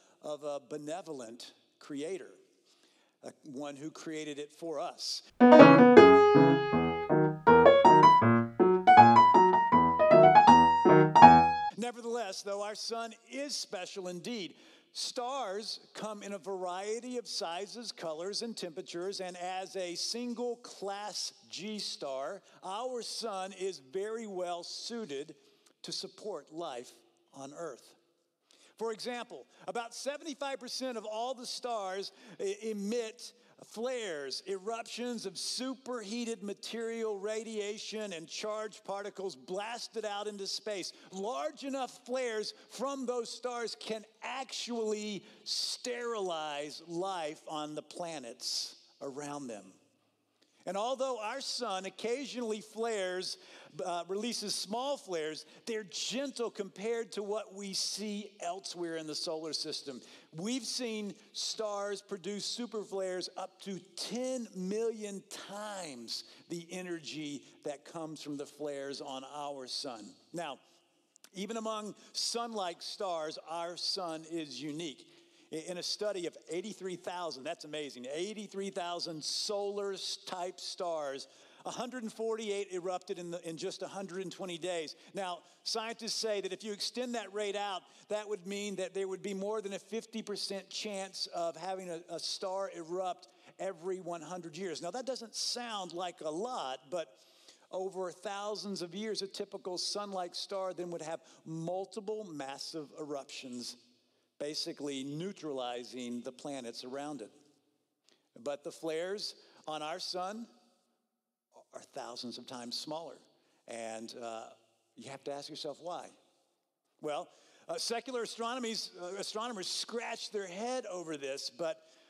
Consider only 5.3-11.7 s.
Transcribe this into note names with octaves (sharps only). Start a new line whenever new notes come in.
B3
D#4
C#3 E3 C#4
B3
F#2 G#4
C#3 E3
E2
D#3 F#3
E2 A#4
C#5
D#3 F#3 A#5
B5
A#2
F#3
F#5
A#2 G#5
B5
F#3 A#5
A#5
E2 B5
D#5
D#3 F#3 E5
F#5
G#5
E2 A#5
D#3 F#3
A#5
E2 G#5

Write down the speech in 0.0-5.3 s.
of a benevolent creator, one who created it for us.